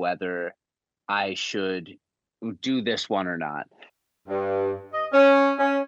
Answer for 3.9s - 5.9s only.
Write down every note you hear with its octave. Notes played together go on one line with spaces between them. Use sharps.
G2
D#5
C#4
C#4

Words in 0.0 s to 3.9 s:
whether I should do this one or not.